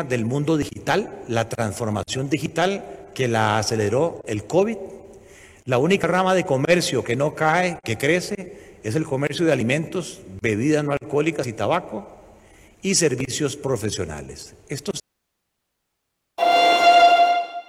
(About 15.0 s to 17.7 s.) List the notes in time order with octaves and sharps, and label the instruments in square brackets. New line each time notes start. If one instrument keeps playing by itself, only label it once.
[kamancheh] F5